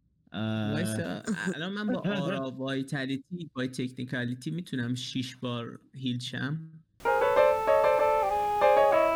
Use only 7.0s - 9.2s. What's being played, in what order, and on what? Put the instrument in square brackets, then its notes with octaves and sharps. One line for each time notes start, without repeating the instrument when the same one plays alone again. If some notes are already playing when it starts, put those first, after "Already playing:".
[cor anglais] G#4 [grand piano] A#4 C5
[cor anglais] A4 [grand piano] B4 C#5
[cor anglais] A4 [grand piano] C5 D5
[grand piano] C#5 D#5
C5 D5
[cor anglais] A4 [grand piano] C5 D5
[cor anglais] G4
G#4
[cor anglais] G#4 [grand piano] C5 D5
[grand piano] C#5 D#5
[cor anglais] E4 [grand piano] C#5 D#5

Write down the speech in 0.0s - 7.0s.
الان من با آرا وایتالیتی با تکنیکالیتی می‌تونم 6 بار هیل شم؟